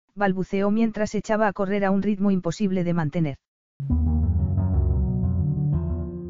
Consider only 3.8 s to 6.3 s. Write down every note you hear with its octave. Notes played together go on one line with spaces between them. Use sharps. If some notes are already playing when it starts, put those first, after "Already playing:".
Already playing: C#3
D#2 B3
D#2 A#3
F#2 A3
C#3 F#3
F#2 F3
C#2 F#3
B2
B2
F2
D3
D3
E2 F3
E2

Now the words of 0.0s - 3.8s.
balbuceó mientras echaba a correr a un ritmo imposible de mantener.